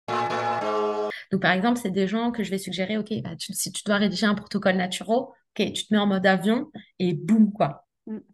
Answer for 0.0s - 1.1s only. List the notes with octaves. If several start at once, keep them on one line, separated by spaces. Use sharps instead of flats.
A2 A3
A2 A3
G#2 G#3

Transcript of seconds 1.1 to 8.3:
Donc, par exemple, c'est des gens que je vais suggérer, OK, bah, tu- si tu dois rédiger un protocole naturel, OK, tu te mets en mode avion et boum, quoi. Mm.